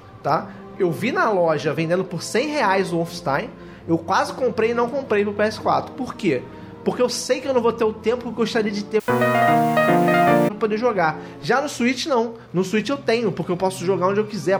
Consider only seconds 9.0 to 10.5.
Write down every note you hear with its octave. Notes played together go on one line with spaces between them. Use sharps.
B2 A#3 B4
D#5
F5
D#5
D#3 A#3 F5
D#5
D3 F3 B3 F5
D#5
F5
D3 F3 A#3 D5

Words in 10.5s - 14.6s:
para poder jogar. Já no Switch, não. No Switch eu tenho, porque eu posso jogar onde eu quiser.